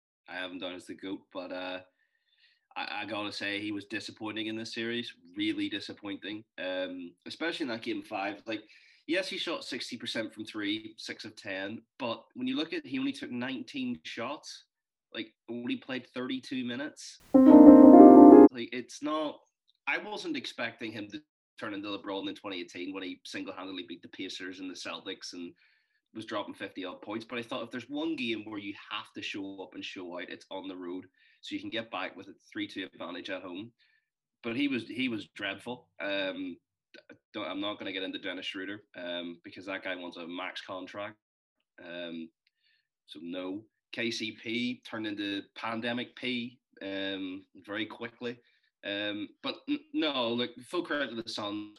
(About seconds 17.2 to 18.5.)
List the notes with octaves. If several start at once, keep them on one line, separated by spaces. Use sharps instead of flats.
C4
D#4
A#3 D4
C4 D#4
C4 D#4
F4
D#4 G4
D#4
D4 F4
F4 G#4